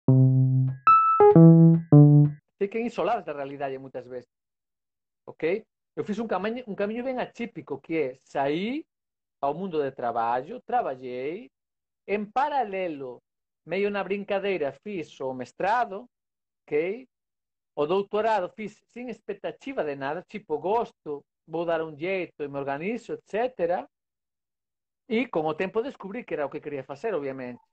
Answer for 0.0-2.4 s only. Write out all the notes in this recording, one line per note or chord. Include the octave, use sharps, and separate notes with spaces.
C3
E6
G#4
E3
D3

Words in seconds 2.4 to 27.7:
fiquem isoladas da realidade muitas vezes. Ok? Eu fiz um caminho, um caminho bem atípico, que é sair ao mundo de trabalho, trabalhei, em paralelo, meio na brincadeira, fiz o mestrado, O doutorado fiz sem expectativa de nada, tipo, gosto, vou dar um jeito e me organizo, etc. E com o tempo descobri que era o que queria fazer, obviamente.